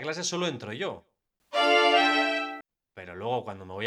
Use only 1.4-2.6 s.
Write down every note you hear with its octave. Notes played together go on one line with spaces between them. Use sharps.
D4 F4 A4 D5 F5
E5 G5